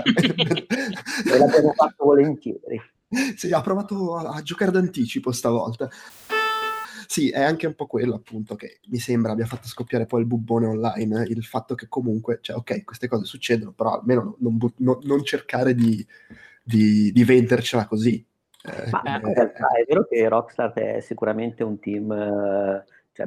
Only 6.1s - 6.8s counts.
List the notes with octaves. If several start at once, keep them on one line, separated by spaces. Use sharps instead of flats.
A4